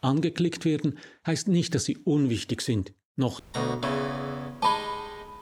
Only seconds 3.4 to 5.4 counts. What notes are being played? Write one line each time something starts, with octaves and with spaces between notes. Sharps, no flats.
D2 B2 A#5
E2 C#3 E3
G#3 D#4 G4 A5 B5